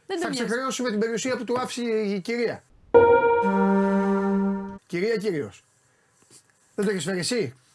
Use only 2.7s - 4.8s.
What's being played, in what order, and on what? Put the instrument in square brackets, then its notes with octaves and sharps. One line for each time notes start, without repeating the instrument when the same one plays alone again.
[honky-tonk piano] A#4
[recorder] G3